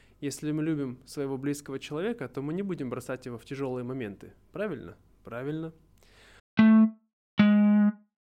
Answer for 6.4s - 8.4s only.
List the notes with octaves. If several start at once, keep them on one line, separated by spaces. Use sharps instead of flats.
A3
G#3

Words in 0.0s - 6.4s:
если мы любим своего близкого человека, то мы не будем бросать его в тяжелые моменты. Правильно? Правильно.